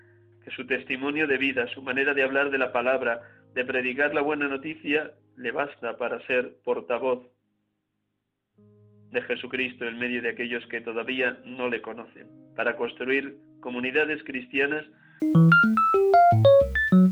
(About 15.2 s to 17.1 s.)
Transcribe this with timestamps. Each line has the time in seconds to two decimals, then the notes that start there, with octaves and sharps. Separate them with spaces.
15.22 D#4
15.35 E3
15.52 F6
15.64 A3
15.77 E6
15.94 G4
16.14 F5
16.32 A2
16.45 C#5
16.61 C2
16.75 A6
16.92 F#3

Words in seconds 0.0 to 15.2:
que su testimonio de vida, su manera de hablar de la palabra, de predicar la buena noticia, le basta para ser portavoz de Jesucristo en medio de aquellos que todavía no le conocen, para construir comunidades cristianas